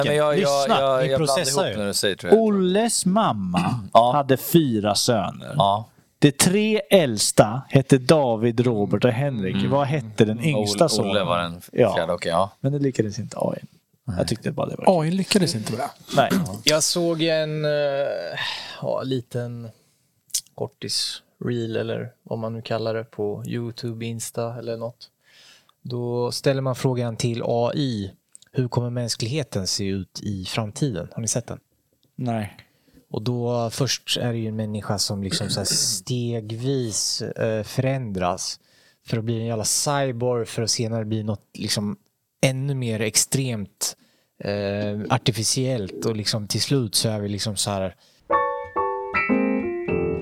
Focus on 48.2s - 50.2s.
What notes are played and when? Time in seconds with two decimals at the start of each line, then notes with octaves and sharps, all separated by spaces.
48.30 B4 C#5 A5 C#6 A6
48.76 G4 B4 A5 C#6
49.14 E6 A#6 B6 C#7 D7 E7
49.29 G#3 A#3 C4
49.63 F4
49.88 D#1 F2 G4 A4 E7